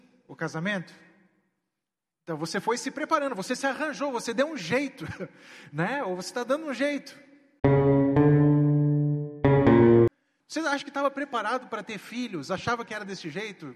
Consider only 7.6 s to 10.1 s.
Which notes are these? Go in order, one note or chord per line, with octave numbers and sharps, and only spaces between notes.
C#3
D3
C#3
A#2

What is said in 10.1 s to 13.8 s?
Você acha que estava preparado para ter filhos? Achava que era desse jeito?